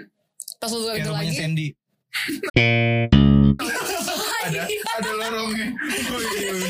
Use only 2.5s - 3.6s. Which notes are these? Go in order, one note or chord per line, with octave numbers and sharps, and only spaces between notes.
A#2
C#2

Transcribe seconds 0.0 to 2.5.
Pas lo buka pintu lagi, Sandy.